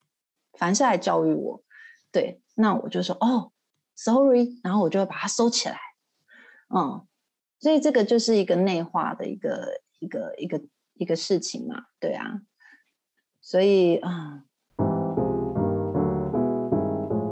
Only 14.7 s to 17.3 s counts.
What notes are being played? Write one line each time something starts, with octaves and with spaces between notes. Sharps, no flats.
G#2 E3 G3 C4
C#2 C3 F3 G#3
G2 D#3 G3 A#3
D#2 D3 F#3 A3
B2 G#3 B3 E4
G2 D#3 G#3 C4 E4
A2 F3 G#3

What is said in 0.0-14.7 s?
凡是来教育我，对，那我就说哦，sorry，然后我就会把它收起来，嗯，所以这个就是一个内化的一个一个一个一个事情嘛，对啊，所以啊、